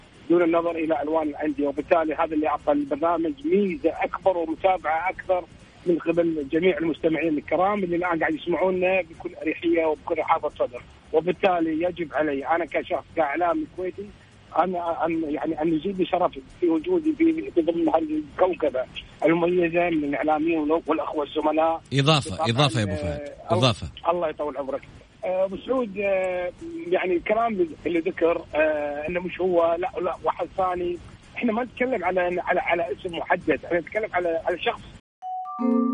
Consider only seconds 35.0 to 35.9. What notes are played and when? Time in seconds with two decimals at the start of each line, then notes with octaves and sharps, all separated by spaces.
35.22 F#5
35.45 D6
35.59 A#3 C4 A4 C5
35.71 D6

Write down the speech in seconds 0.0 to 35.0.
دون النظر إلى ألوان الأندية. وبالتالي هذا اللي أعطى البرنامج ميزة أكبر ومتابعة أكثر من قبل جميع المستمعين الكرام اللي الآن قاعد يسمعونا بكل أريحية وبكل رحابه صدر. وبالتالي يجب علي أنا كشخص كاعلامي كويتي ان ان يعني أن يزيد لي شرف في وجودي في ضمن الكوكبة المميزة من الاعلاميين والأخوة الزملاء. اضافه إضافة يا أبو فهد آه، إضافة. الله يطول عمرك. آه، أبو سعود آه، يعني الكلام اللي ذكر إنه مش هو لا لا واحد ثاني إحنا ما نتكلم على على على اسم محدد إحنا نتكلم على على شخص